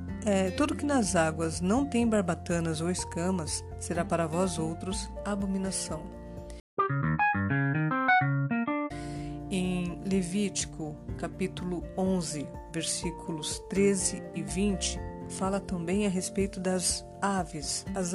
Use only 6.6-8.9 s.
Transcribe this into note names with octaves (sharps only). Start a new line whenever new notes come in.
G4
C#3
D#2
G#5
G2
C#3
D#3
C4
F#5
C#3
A#3
D4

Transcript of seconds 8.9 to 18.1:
Em Levítico, capítulo 11, versículos 13 e 20, fala também a respeito das aves, as